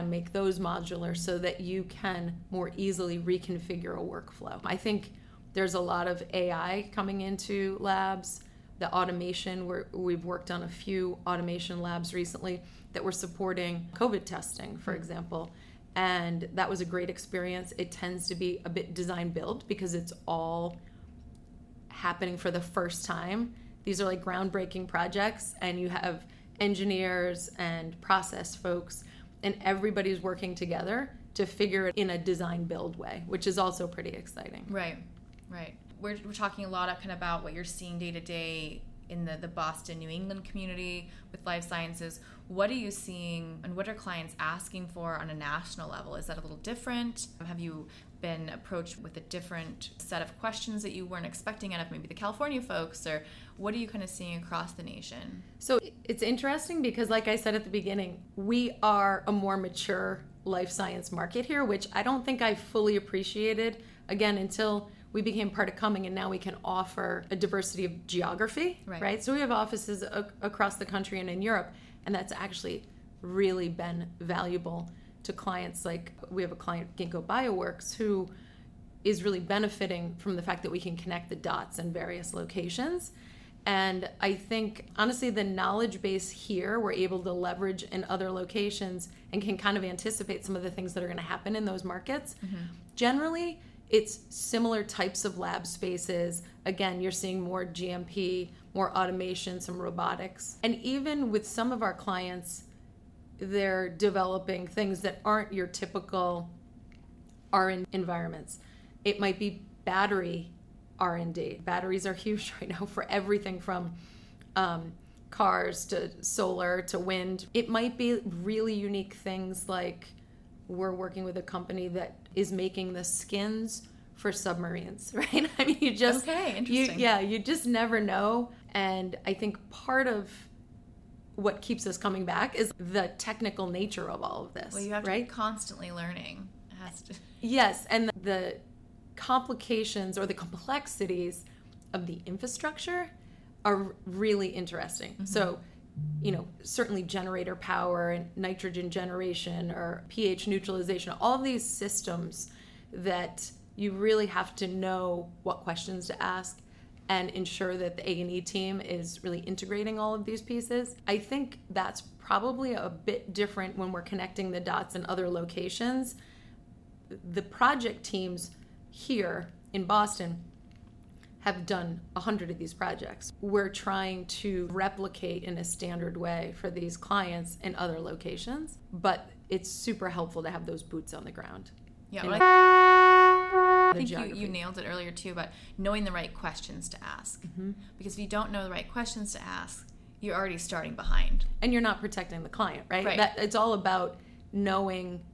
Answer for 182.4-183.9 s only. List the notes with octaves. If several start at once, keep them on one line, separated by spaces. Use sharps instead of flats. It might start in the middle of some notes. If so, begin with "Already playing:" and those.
Already playing: F#4
F#4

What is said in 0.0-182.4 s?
to make those modular so that you can more easily reconfigure a workflow. I think there's a lot of AI coming into labs. The automation, we're, we've worked on a few automation labs recently that were supporting COVID testing, for mm-hmm. example. And that was a great experience. It tends to be a bit design build because it's all happening for the first time. These are like groundbreaking projects, and you have engineers and process folks, and everybody's working together to figure it in a design build way, which is also pretty exciting. Right, right. We're, we're talking a lot of kind of about what you're seeing day to day in the, the Boston, New England community with life sciences. What are you seeing and what are clients asking for on a national level? Is that a little different? Have you been approached with a different set of questions that you weren't expecting out of maybe the California folks, or what are you kind of seeing across the nation? So it's interesting because, like I said at the beginning, we are a more mature life science market here, which I don't think I fully appreciated again until we became part of Cumming and now we can offer a diversity of geography, right? right? So we have offices a- across the country and in Europe, and that's actually really been valuable to clients like we have a client Ginkgo Bioworks who is really benefiting from the fact that we can connect the dots in various locations. And I think honestly the knowledge base here we're able to leverage in other locations and can kind of anticipate some of the things that are going to happen in those markets. Mm-hmm. Generally, it's similar types of lab spaces. Again, you're seeing more GMP, more automation, some robotics. And even with some of our clients, they're developing things that aren't your typical R&D environments. It might be battery R&D. Batteries are huge right now for everything from um, cars to solar to wind. It might be really unique things like we're working with a company that is making the skins for submarines, right? I mean, you just okay, interesting. You, yeah, you just never know. And I think part of what keeps us coming back is the technical nature of all of this. Well, you have to right? be constantly learning. Has to. Yes, and the complications or the complexities of the infrastructure are really interesting. Mm-hmm. So, you know, certainly generator power and nitrogen generation or pH neutralization, all of these systems that you really have to know what questions to ask and ensure that the A&E team is really integrating all of these pieces. I think that's probably a bit different when we're connecting the dots in other locations. The project teams here in Boston have done a hundred of these projects. We're trying to replicate in a standard way for these clients in other locations, but it's super helpful to have those boots on the ground. Yeah, well, I